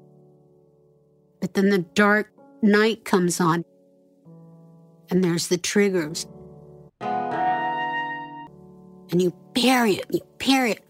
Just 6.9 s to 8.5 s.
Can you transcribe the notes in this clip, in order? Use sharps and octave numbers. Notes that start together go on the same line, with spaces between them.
F3 G#3 B3
D3 E3 B3 A#5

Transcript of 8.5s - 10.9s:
And you bury it, you bury it.